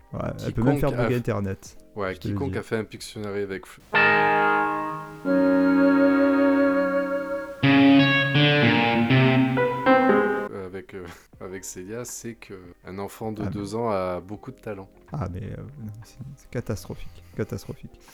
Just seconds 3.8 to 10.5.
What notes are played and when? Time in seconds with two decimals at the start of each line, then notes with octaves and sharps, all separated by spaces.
3.94 D#3 G#3 A#4 A5
5.25 F#2 D#4 C#5 F6
7.63 C#3
7.99 C#5
8.35 D3
8.62 A#2
9.10 C3
9.57 B4
9.86 C4
10.09 G#3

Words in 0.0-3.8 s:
Ouais, elle peut même faire bugger a- internet. Ouais, quiconque a fait un Pictionary avec,